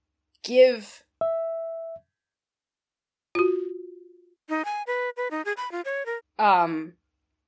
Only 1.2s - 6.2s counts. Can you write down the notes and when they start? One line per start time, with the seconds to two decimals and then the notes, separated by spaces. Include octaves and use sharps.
1.21 E5
3.35 F4 F#4
4.49 D#4
4.65 G#5
4.87 B4
5.17 B4
5.31 D#4
5.45 G#4
5.57 B5
5.72 F4
5.85 C#5
6.06 A#4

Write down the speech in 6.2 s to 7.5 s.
um